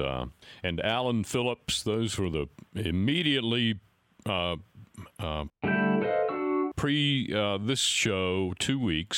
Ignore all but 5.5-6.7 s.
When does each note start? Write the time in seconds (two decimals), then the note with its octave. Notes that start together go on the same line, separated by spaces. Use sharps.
5.64 D3 G3 A3 E4 G6
6.02 A4 B4 C5 D#5 F5
6.29 D4 F#4 C#6 E6